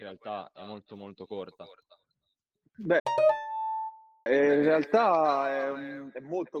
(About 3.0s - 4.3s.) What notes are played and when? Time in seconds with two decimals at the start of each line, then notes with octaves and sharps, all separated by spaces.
3.06 A#5
3.18 D#5
3.29 A5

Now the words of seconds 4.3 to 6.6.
eh, in realtà è, è, molto